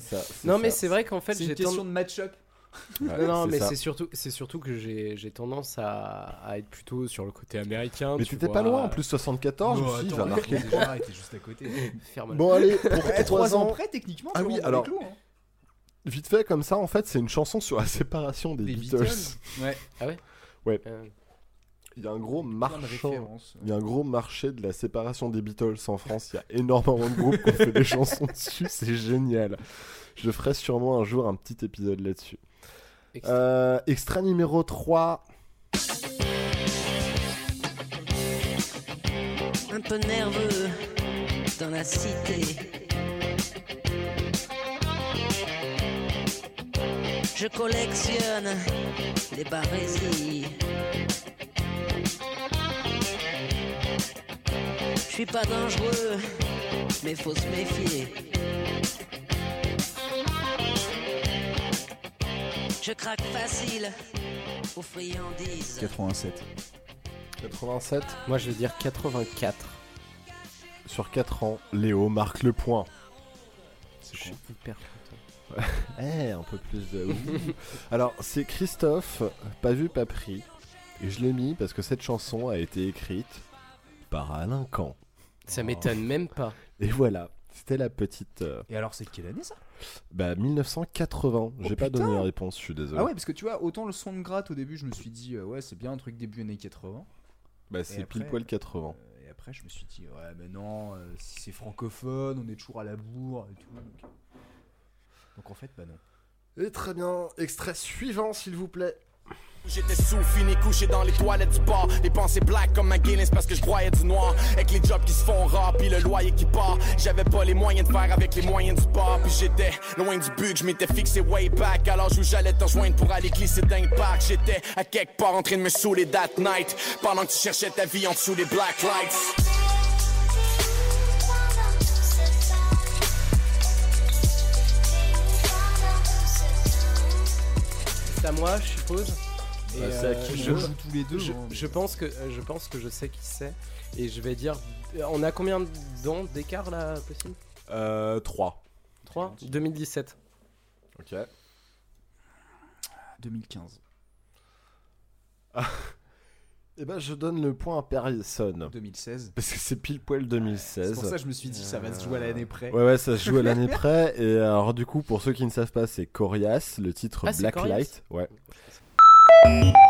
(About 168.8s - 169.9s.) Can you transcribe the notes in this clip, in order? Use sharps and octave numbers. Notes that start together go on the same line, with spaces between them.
E6
E5
D#2
F#2
G5